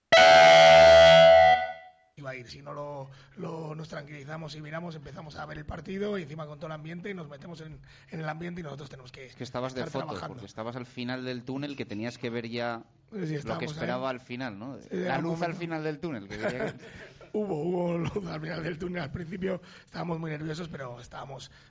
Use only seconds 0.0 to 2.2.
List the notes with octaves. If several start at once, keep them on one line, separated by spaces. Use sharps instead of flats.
E5 F#5